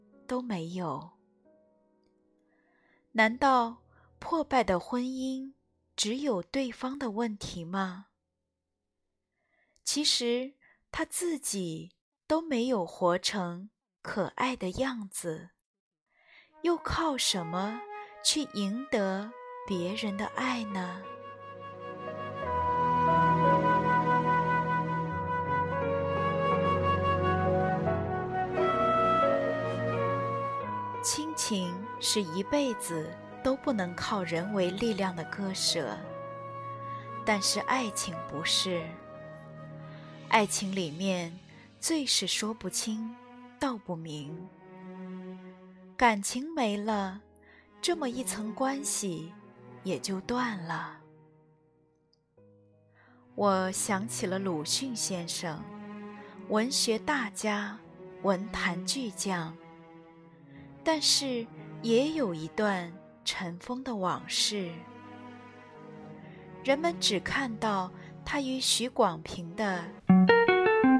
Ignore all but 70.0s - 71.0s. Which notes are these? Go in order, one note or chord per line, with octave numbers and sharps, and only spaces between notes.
F#3
A#4
F#4
A4
C4